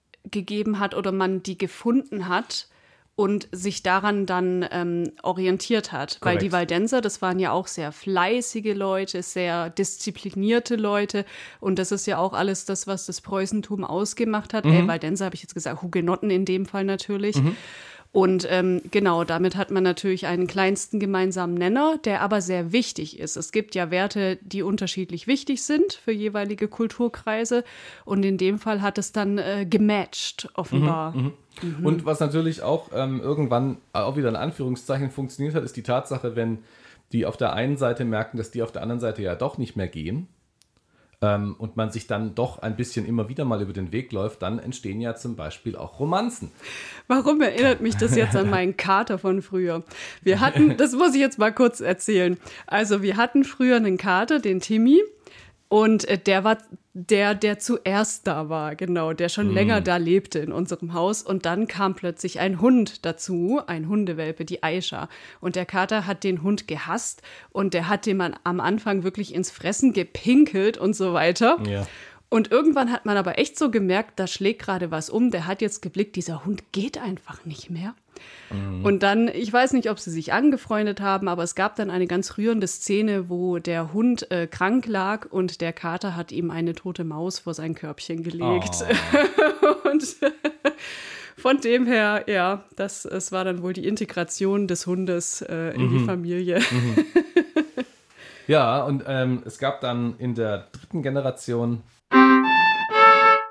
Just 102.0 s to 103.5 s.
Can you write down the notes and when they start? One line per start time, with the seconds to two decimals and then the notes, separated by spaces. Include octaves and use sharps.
102.12 C4 G4
102.45 A5
102.92 A4 C#5